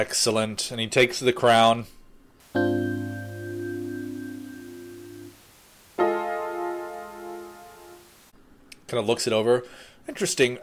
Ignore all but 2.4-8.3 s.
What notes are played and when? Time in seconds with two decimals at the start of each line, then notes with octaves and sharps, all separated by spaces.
2.54 G#2 C4 D4 F4 G6
5.98 G#3 F4 A4 D#5 G#5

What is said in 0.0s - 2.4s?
excellent! And he takes the crown,